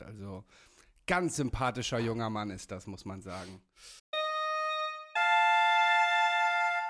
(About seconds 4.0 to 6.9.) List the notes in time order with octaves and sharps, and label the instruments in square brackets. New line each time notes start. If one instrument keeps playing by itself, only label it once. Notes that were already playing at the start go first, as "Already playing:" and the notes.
[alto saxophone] D#5
[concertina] F5 [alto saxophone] A5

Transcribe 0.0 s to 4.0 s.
Also, ganz sympathischer junger Mann ist das, muss man sagen.